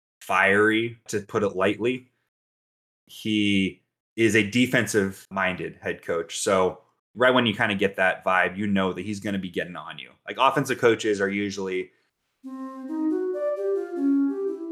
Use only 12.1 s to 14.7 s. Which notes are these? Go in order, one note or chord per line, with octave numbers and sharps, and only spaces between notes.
C4
D#4
F#4
D5
G4
F4
C#4
G4
E4